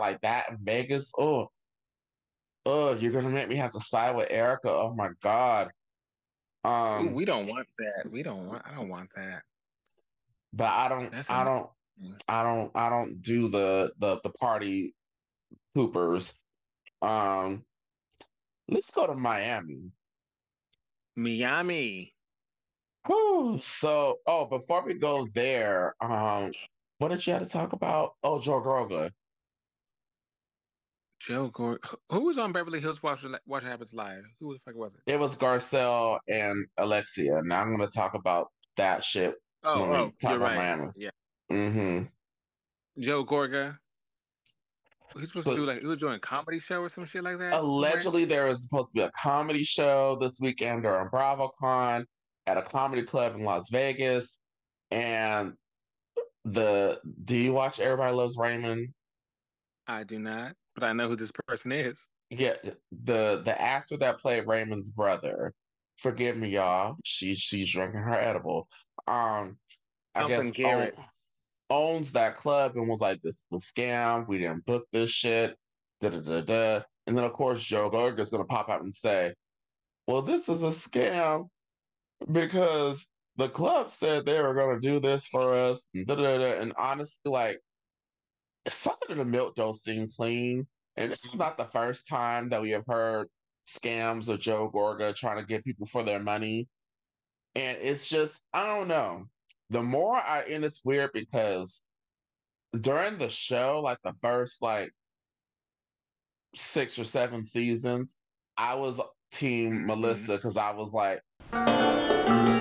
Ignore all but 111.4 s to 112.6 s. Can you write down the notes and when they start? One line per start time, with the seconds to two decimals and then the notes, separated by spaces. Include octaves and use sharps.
111.53 A#3 F#5
111.67 F3 D4 B4 A#5
111.79 C2 A4 F#5
112.10 F#4 A4
112.27 A#2 G4 E6
112.46 G#4 A#4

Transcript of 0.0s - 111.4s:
like that in Vegas, oh oh, you're gonna make me have to side with Erika. Oh my God. Ooh, Um, we don't want that. We don't want I don't want that. but I don't That's I don't I don't I don't do the the the party poopers. Um, let's go to Miami. Miami. Whew. So, oh, before we go there, um, what did you have to talk about? Oh, Joe Groga. Joe Gordon. Who was on Beverly Hills Watch What Happens Live? Who the fuck was it? It was Garcelle and Alexia. Now I'm going to talk about that shit Oh, when we oh, talk you're about right. Miami. Yeah. Mm-hmm. Joe Gorga. He's supposed to do like he was doing a comedy show or some shit like that somewhere. allegedly, there was supposed to be a comedy show this weekend during BravoCon at a comedy club in Las Vegas. And the do you watch Everybody Loves Raymond? I do not, but I know who this person is. Yeah, the the actor that played Raymond's brother. Forgive me, y'all. She she's drinking her edible. Um, I Something guess Garrett. own, owns that club and was like, "This is a scam. We didn't book this shit." Da da da da. And then of course Joe Gorga's is gonna pop out and say, "Well, this is a scam because the club said they were gonna do this for us." And, da, da, da. and honestly, like something of the milk don't seem clean. And it's not the first time that we have heard scams of Joe Gorga trying to get people for their money. And it's just, I don't know. The more I, and it's weird because during the show, like the first like six or seven seasons, I was team Mhm. Melissa because I was like,